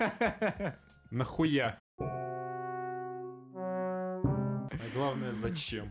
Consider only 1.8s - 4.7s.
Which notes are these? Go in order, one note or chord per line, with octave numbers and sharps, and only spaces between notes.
C3 F#4
F#3
C3 G3 G#3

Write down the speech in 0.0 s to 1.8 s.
Нахуя?